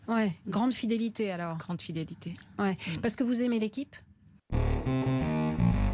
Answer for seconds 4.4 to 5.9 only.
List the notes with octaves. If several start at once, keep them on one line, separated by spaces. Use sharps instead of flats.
D1
C3
C3
D#2
A#1
G1